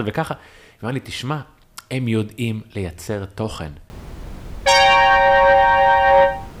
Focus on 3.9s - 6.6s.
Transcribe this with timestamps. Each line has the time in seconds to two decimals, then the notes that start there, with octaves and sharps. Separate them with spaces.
4.66 C#5 G5 A#5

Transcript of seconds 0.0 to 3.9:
וככה, היא אמרה לי, תשמע, הם יודעים לייצר תוכן,